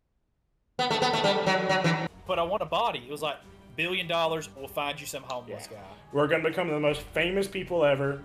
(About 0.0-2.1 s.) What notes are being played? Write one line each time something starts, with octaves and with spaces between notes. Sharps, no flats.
B3
A3
B3
A3
G3
F#3
F#3
E3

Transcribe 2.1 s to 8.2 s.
"But I want a body." It was like, billion dollars, we'll find you some homeless guy. We're gonna become the most famous people ever.